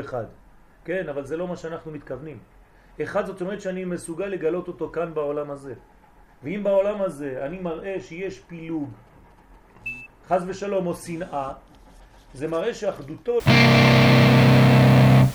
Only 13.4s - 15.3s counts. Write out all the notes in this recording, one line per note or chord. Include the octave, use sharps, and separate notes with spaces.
C2 A#3